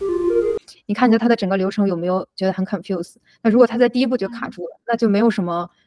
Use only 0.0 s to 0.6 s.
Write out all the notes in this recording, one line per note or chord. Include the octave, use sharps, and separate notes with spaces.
G4
F4
F4
A#4
G#4